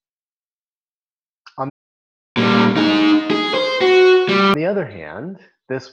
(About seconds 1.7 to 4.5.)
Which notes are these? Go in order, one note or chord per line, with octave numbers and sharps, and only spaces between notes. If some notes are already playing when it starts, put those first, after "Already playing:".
A#2 G3
D#4 G#4
G#4
C5
F#4
G3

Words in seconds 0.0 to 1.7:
on